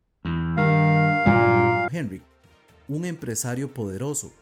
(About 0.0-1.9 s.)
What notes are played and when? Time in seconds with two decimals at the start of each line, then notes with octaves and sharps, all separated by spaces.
0.25 E2
0.57 G2 D#3 F5
1.26 G2 A#2 F#3 G3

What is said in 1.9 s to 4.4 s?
Henry, un empresario poderoso,